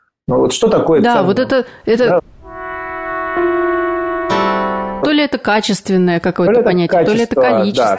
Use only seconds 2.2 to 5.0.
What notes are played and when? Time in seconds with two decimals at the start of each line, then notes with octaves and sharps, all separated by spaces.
2.42 E4 F#4
3.37 F4
4.30 G3 C4 A4